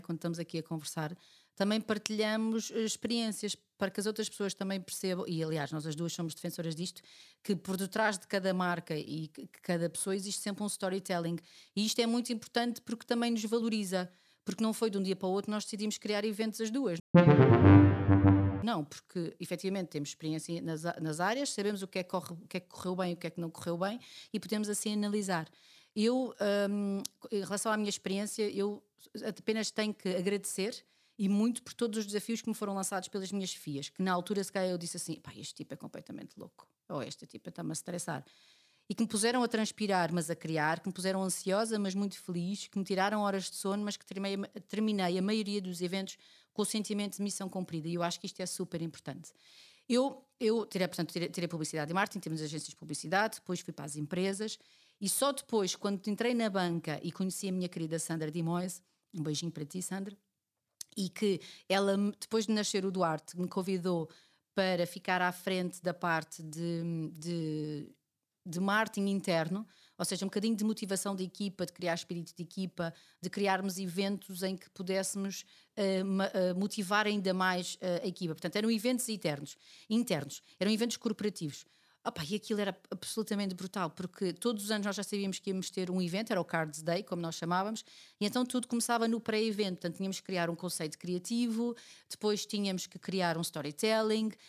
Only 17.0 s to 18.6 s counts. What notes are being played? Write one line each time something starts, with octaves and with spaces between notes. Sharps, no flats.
F3
D3
C3
A#2
G2
G2
G2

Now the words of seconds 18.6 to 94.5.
não, porque efetivamente temos experiência nas, nas áreas, sabemos o que, é que corre, o que é que correu bem e o que é que não correu bem e podemos assim analisar. Eu, um, em relação à minha experiência, eu apenas tenho que agradecer e muito por todos os desafios que me foram lançados pelas minhas filhas, que na altura se calhar eu disse assim, pá, este tipo é completamente louco, ou este tipo está-me a estressar. E que me puseram a transpirar, mas a criar, que me puseram ansiosa, mas muito feliz, que me tiraram horas de sono, mas que terminei, terminei a maioria dos eventos com o sentimento de missão cumprida. E eu acho que isto é super importante. Eu, eu tirei, portanto, tirei, tirei publicidade e marketing, temos agências de publicidade, depois fui para as empresas, e só depois, quando entrei na banca e conheci a minha querida Sandra Dimoes, um beijinho para ti, Sandra, e que ela, depois de nascer o Duarte, me convidou para ficar à frente da parte de, de, de marketing interno, ou seja, um bocadinho de motivação de equipa, de criar espírito de equipa, de criarmos eventos em que pudéssemos uh, motivar ainda mais uh, a equipa. Portanto, eram eventos internos, internos, eram eventos corporativos. Opa, e aquilo era absolutamente brutal, porque todos os anos nós já sabíamos que íamos ter um evento, era o Cards Day, como nós chamávamos, e então tudo começava no pré-evento. Portanto, tínhamos que criar um conceito criativo, depois tínhamos que criar um storytelling,